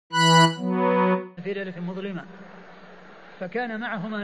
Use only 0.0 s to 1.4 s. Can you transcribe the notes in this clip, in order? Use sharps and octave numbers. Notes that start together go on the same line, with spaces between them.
E3 B5 F#6
F#3 B3